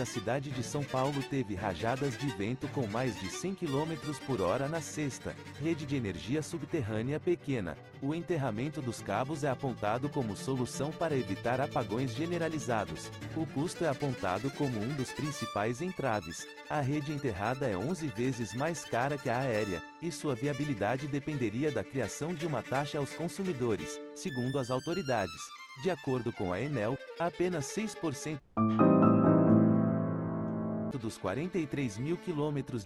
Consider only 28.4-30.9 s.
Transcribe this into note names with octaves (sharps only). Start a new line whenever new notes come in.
A2 D6
E3 G3 C4 D#4 D#6
A2 E6
E3 G3 C4 D#4
A2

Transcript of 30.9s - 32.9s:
dos 43 mil quilômetros